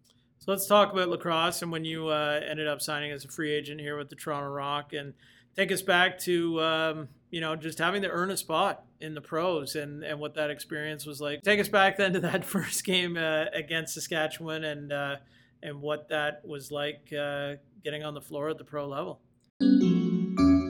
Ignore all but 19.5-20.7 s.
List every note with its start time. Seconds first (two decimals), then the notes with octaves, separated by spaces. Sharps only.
19.61 G3 B3 C#4
19.81 F3 F#3 A3 F#4
20.37 E2 C#4 F#4 E5 D6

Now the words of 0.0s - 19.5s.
So let's talk about lacrosse and when you uh, ended up signing as a free agent here with the Toronto Rock, and take us back to um, you know just having to earn a spot in the pros and and what that experience was like. Take us back then to that first game uh, against Saskatchewan and uh, and what that was like uh, getting on the floor at the pro level.